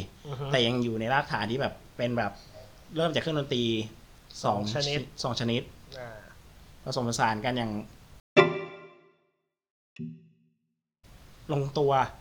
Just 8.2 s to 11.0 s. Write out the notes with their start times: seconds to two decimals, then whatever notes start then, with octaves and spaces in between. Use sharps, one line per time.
8.37 D4 G4 F5 B5 C6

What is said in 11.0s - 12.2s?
ลงตัว